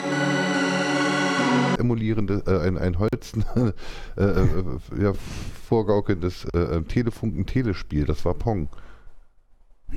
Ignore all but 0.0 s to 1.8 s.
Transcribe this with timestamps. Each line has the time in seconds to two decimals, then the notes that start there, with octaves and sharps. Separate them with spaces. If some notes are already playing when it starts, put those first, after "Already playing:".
Already playing: D3 F#3 C#4 B6
0.12 F#6
0.54 F6
0.95 C#6
1.37 C#3 F#3 B3 B5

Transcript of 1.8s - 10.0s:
emulierendes, äh, ein, ein Holz äh, äh, ja, vorgaukelndes äh, äh, Telefunken-Telespiel, das war Pong.